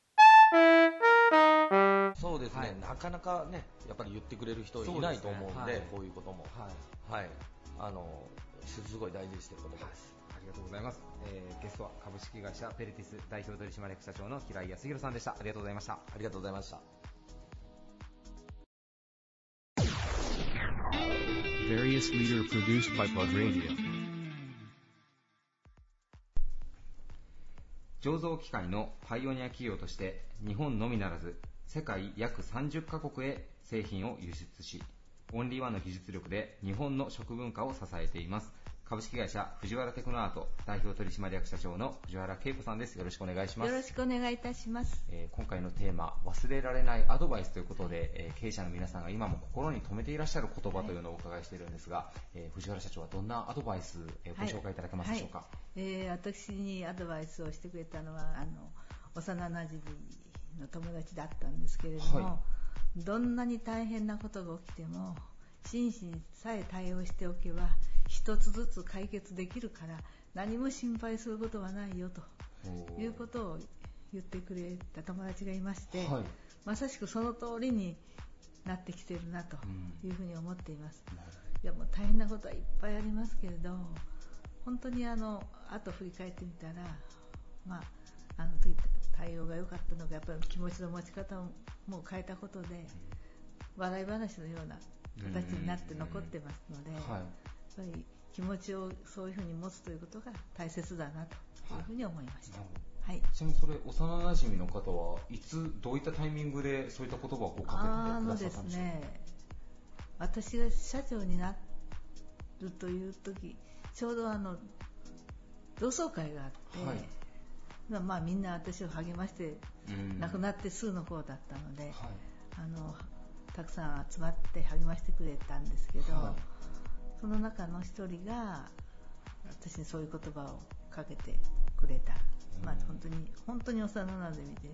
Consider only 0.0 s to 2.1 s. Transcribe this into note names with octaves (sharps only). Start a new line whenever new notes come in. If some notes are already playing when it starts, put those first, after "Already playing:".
A5
E4
A#4
D#4
G3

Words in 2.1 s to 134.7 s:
そうですね、はい。なかなかね、やっぱり言ってくれる人いないと思うんで、はい。こういうことも、はい。はい、あのすごい大事にしてることです。ありがとうございます、えーゲストは株式会社ペルティス代表取締役社長の平井康弘さんでした。ありがとうございました。ありがとうございました。Various leader produced by Pod Radio. 醸造機械のパイオニア企業として日本のみならず世界約30カ国へ製品を輸出し オンリーワンの技術力で日本の食文化を支えています株式会社藤原テクノアート代表取締役社長の藤原恵子さんです。よろしくお願いします。よろしくお願いいたします。えー今回のテーマ忘れられないアドバイスということで、えー経営者の皆さんが今も心に留めていらっしゃる言葉というのをお伺いしているんですが、えー藤原社長はどんなアドバイス、えーご紹介いただけますでしょうか、はい。えー私にアドバイスをしてくれたのはあの幼なじみの友達だったんですけれども、はどんなに大変なことが起きても真摯にさえ対応しておけば一つずつ解決できるから何も心配することはないよということを言ってくれた友達がいまして、はい。まさしくその通りになってきてるなというふうに思っています。いやもう大変なことはいっぱいありますけれど本当にあの後振り返ってみたら、まあ、あの時対応が良かったのがやっぱり気持ちの持ち方をもう変えたことで笑い話のような形になって残ってますので、はい。やっぱり気持ちをそういうふうに持つということが大切だなというふうに思いました。はい。ちなみにそれ幼馴染の方はいつどういったタイミングでそういった言葉をこうかけてくださったんでしょう？かね、私が社長になるという時ちょうどあの同窓会があって、はい。まあまあ、みんな私を励ましてうん。亡くなってすぐの方だったので、はい。あのたくさん集まって励ましてくれたんですけど、はい。その中の一人が私にそういう言葉をかけてくれた、まあうん。本当に本当に幼なじみで、はい。